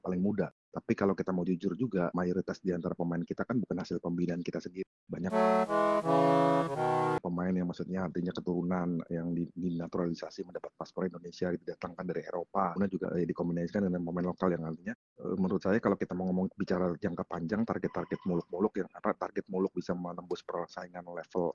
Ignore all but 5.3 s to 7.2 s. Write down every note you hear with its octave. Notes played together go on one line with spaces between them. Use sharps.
F#3 A3
E3 G#3
C#3 E3
C#3
B2 D#3